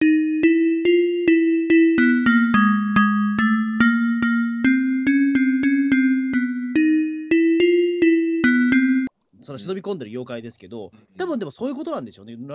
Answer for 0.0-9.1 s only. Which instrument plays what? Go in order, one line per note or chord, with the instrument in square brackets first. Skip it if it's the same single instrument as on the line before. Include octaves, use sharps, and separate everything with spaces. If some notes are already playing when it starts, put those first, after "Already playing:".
[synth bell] D#4
E4
F4
E4
E4
B3
A#3
G#3
G#3
A3
A#3
A#3
C4
C#4
C4
C#4
C4
B3
D#4
E4
F4
E4
B3
C4